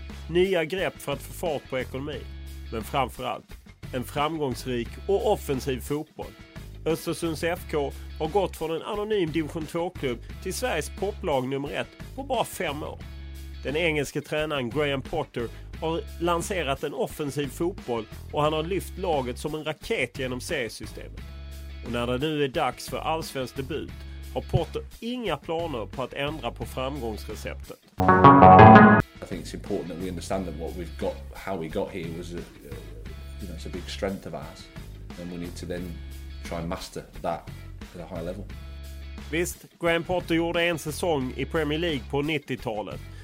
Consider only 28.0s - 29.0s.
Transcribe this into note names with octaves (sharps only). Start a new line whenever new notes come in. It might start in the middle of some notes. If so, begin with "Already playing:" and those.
Already playing: F#2
F#3
C#3
F#2
A2 G#4
G#3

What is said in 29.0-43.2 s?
I think it's important that we understand that what we've got, how we got here was a, uh, you know, it's a big strength of ours. And we need to then try and master that at a high level. Visst, Graham Potter gjorde en säsong i Premier League på 90-talet.